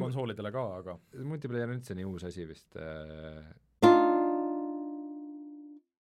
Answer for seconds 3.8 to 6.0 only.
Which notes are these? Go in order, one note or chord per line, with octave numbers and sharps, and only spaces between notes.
D4 D#4 F4